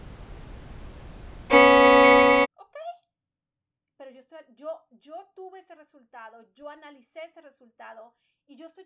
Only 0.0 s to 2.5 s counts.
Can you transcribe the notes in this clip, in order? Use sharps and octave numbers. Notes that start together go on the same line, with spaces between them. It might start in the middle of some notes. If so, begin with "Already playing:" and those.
B3 C#4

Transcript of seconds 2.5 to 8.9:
¿Ok? pero yo, estoy, yo, yo tuve ese resultado, yo analicé ese resultado y yo estoy